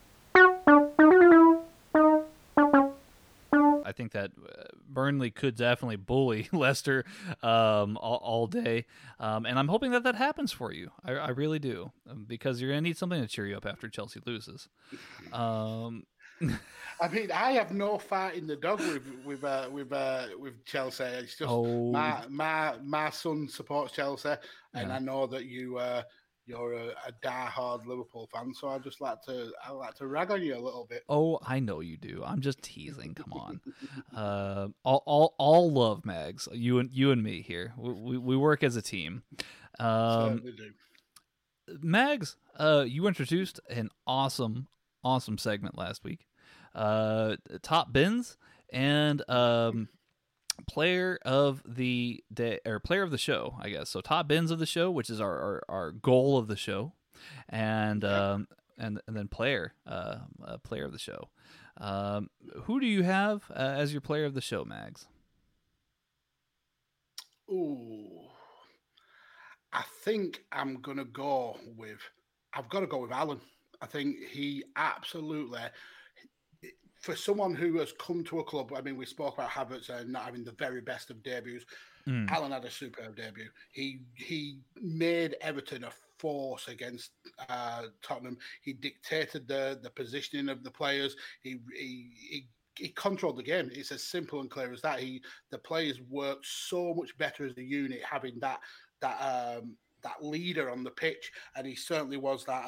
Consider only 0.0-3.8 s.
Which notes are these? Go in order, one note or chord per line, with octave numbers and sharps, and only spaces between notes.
F#4
D4
D#4
F#4
F4
E4
D#4
D4
C#4
D4